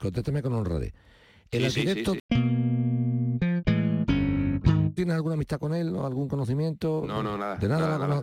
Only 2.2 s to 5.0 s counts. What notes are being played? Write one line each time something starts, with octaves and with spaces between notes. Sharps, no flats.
B2 A#3
F3
A2 E3 G#3
G1 F2 C#4
D2 G#2 D#3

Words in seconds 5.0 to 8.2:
tiene alguna amistad con él o algún conocimiento? No, no, nada, De nada, nada, nada.